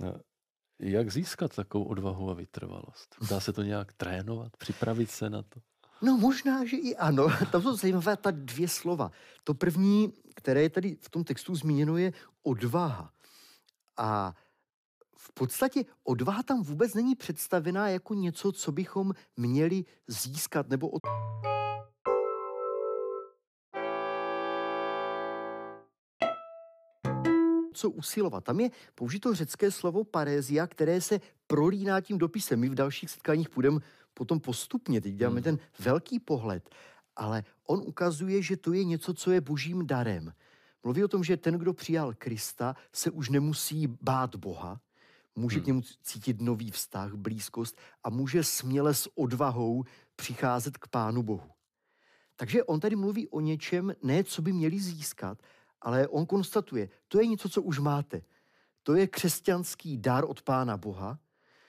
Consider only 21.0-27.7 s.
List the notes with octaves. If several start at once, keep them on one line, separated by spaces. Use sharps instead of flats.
A2 D5 B5
G#4 C#5
G4 A4 B4 C#5 C6 E6
A2 E3 C#4 E4 G4
E5
C2
E4